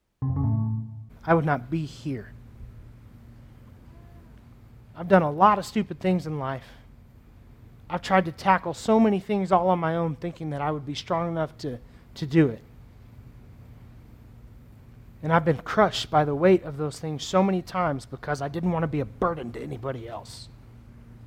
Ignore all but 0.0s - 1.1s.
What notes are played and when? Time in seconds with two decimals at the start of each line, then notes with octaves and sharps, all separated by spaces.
0.22 C3
0.29 F2
0.36 C#3
0.43 A2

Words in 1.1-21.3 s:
I would not be here. I've done a lot of stupid things in life. I've tried to tackle so many things all on my own, thinking that I would be strong enough to, to do it. And I've been crushed by the weight of those things so many times because I didn't want to be a burden to anybody else.